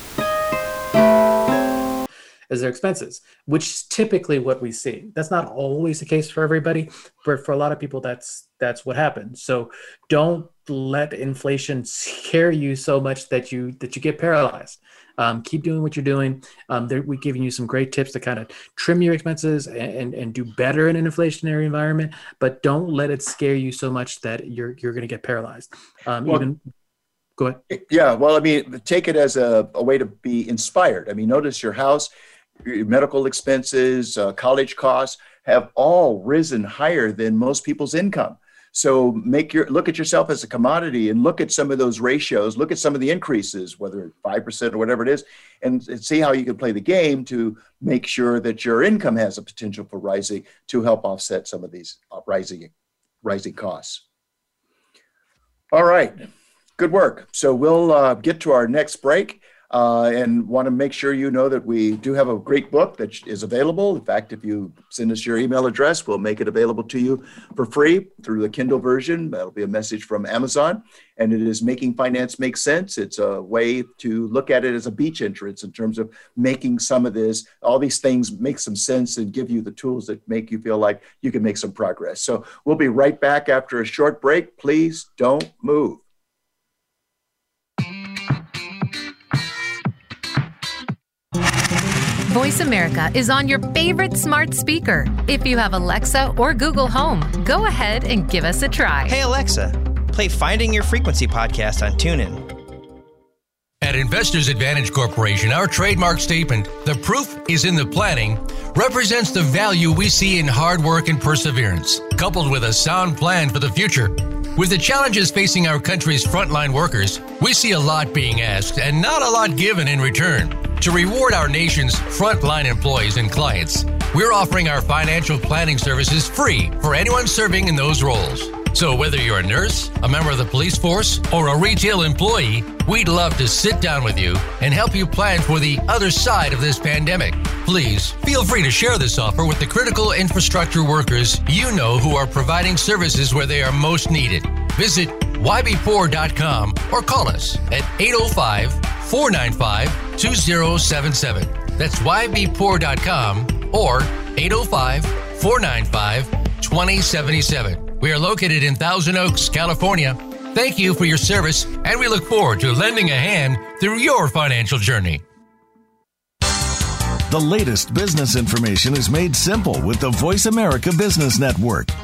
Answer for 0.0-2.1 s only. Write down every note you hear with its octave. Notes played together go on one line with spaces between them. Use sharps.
D#5 G#5
C5
A3 G4 B4
C4 C#5